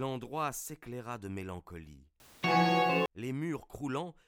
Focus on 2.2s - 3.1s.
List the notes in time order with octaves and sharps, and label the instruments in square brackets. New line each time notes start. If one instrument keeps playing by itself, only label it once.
[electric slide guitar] F3 E4 [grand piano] F#4 G#5 [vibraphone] B4 F#5 [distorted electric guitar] C#5
[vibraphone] C#4 A4 [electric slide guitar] C5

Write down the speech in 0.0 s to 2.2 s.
l'endroit s'éclaira de mélancolie.